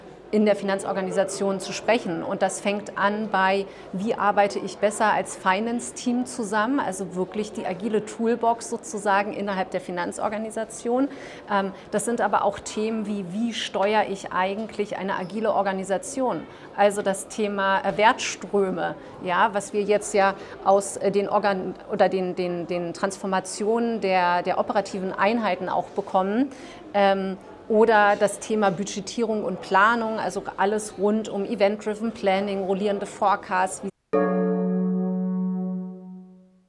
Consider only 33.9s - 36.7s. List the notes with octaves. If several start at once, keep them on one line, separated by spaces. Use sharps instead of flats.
F#3 D4 A4 C#5 F5